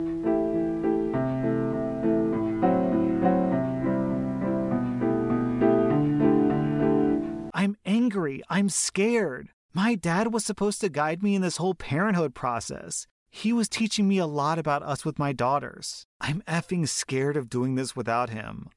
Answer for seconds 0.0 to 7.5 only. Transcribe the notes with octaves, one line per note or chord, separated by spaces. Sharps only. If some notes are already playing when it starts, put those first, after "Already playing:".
Already playing: E3
A3 E4 G4
E3
A3 E4 G4
C3
E3 A3
C3
E3 A3
A2
F#3 C4 F#4
A2
F#3 C4 F#4
C3
G3 C4 E4
C3
G3 C4 E4
B2
A3 E4 G4
B2
A3 E4 G4
D3
A3 E4 G4
D3
A3 E4 G4
E3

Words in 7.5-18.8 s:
I'm angry. I'm scared. My dad was supposed to guide me in this whole parenthood process. He was teaching me a lot about us with my daughters. I'm effing scared of doing this without him.